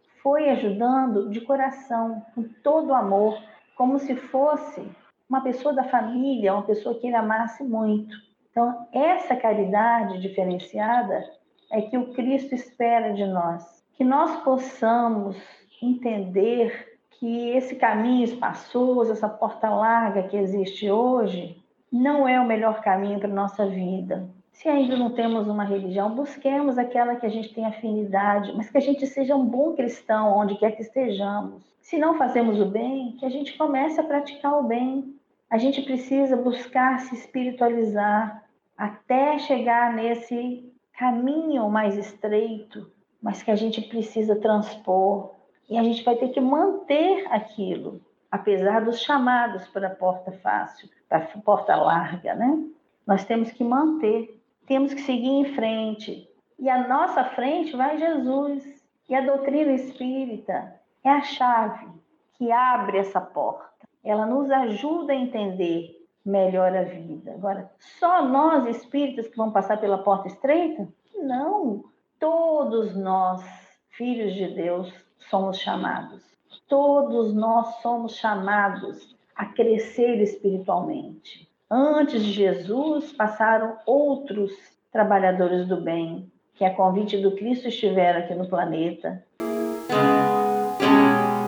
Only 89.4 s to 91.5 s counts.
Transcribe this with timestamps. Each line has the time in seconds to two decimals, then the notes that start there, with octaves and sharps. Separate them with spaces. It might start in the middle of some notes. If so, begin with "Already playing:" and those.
Already playing: A#3 E4 G#4
89.89 C#3 G#3 B3
90.80 B2 G#3 C#4 G4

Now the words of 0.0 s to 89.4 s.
foi ajudando de coração, com todo amor, como se fosse uma pessoa da família, uma pessoa que ele amasse muito. Então, essa caridade diferenciada é que o Cristo espera de nós, que nós possamos entender que esse caminho espaçoso, essa porta larga que existe hoje, não é o melhor caminho para nossa vida. Se ainda não temos uma religião, busquemos aquela que a gente tem afinidade, mas que a gente seja um bom cristão onde quer que estejamos. Se não fazemos o bem, que a gente comece a praticar o bem. A gente precisa buscar se espiritualizar até chegar nesse caminho mais estreito, mas que a gente precisa transpor. E a gente vai ter que manter aquilo, apesar dos chamados para a porta fácil, para a porta larga, né? Nós temos que manter temos que seguir em frente. E à nossa frente vai Jesus. E a doutrina espírita é a chave que abre essa porta. Ela nos ajuda a entender melhora a vida. Agora, só nós espíritas que vamos passar pela porta estreita? Não. Todos nós, filhos de Deus, somos chamados. Todos nós somos chamados a crescer espiritualmente. Antes de Jesus, passaram outros trabalhadores do bem, que a convite do Cristo estiveram aqui no planeta.